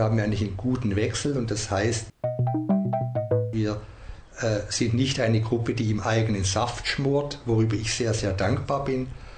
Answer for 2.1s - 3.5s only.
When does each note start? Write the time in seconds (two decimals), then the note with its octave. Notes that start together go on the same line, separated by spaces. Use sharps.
2.24 B2 D#5 F#5
2.39 B2
2.47 E5 G5
2.54 D#4
2.69 G3 E5 G5
2.85 B2
2.93 E5 G5
3.01 B2
3.15 A2 D#5 F#5
3.31 A2 B4 D#5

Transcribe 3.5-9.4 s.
wir äh, sind nicht eine Gruppe, die im eigenen Saft schmort, worüber ich sehr, sehr dankbar bin,